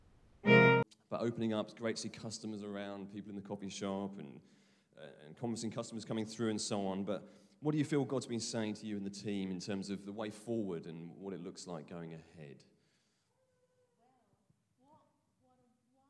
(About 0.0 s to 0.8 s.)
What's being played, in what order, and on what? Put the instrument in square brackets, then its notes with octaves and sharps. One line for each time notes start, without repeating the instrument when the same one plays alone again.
[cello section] C3 F3 G#3 A#4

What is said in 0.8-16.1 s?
But opening up, great to see customers around, people in the coffee shop, and, Uh, and conversing customers coming through and so on. But what do you feel God's been saying to you and the team in terms of the way forward and what it looks like going ahead?